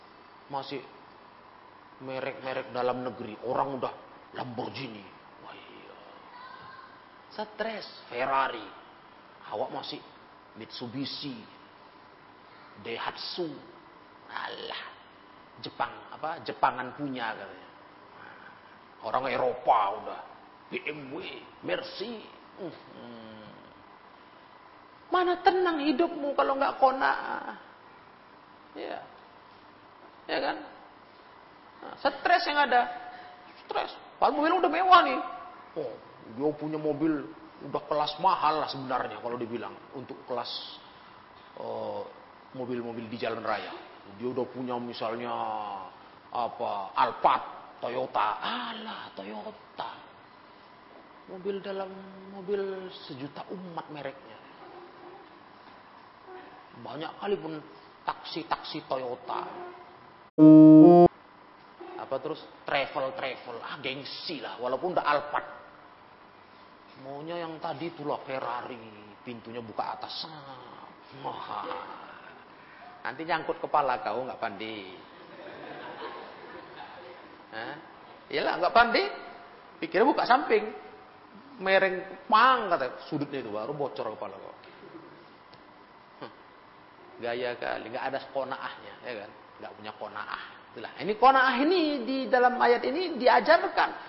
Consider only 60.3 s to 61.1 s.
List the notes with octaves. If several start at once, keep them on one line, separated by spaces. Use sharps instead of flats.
D#3
F3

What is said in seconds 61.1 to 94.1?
Apa terus travel-travel, ah gengsi lah, walaupun udah Alphard. Maunya yang tadi itulah Ferrari, pintunya buka atas. Wah. Nanti nyangkut kepala kau nggak pandai. Hah? Iyalah nggak pandai. Pikirnya buka samping. Mereng pang kata sudutnya itu baru bocor kepala kau. Gaya kali, nggak ada konaahnya, ya kan? Nggak punya konaah. Itulah. Ini konaah ini di dalam ayat ini diajarkan.